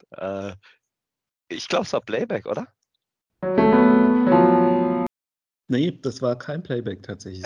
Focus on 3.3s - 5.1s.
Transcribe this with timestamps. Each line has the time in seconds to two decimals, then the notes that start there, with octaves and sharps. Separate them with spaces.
3.43 F#3
3.58 A3
3.72 B3
4.27 F#3
4.32 F3